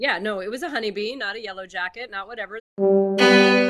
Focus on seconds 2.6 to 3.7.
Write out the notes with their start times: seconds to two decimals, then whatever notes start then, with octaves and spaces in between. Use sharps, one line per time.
2.78 G3
3.18 G3 B3